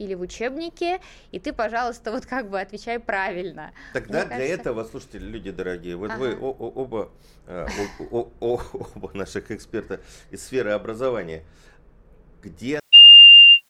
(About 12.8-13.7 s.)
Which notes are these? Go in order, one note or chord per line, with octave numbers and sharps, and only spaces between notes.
F7